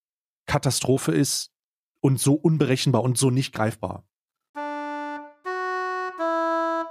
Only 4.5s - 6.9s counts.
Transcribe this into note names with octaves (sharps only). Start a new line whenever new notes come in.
D4
F#4
E4